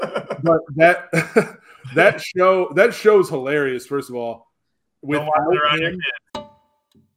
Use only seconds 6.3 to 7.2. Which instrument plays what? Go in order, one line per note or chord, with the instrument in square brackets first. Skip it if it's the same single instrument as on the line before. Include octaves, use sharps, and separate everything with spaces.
[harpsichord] D4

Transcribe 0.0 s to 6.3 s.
but that that show that show's hilarious. First of all, don't watch it without around your him,